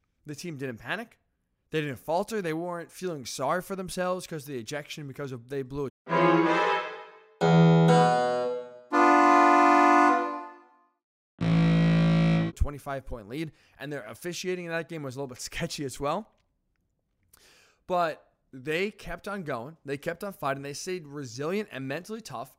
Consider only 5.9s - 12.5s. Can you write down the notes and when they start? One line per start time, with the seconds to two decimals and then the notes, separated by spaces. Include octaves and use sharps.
6.07 E3 F3 C4 G#4 C#5
6.45 G4 A4 B4 C5 D#5 G#5
7.41 E2
7.88 B2
8.92 B3 D4 F4
11.41 A1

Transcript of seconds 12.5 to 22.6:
25 point lead. And their officiating in that game was a little bit sketchy as well. But they kept on going. They kept on fighting. They stayed resilient and mentally tough.